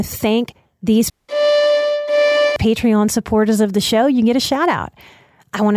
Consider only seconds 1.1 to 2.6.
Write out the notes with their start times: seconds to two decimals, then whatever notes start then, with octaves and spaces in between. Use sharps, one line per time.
1.32 D5
2.11 D5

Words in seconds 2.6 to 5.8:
Patreon supporters of the show, you get a shout out. I want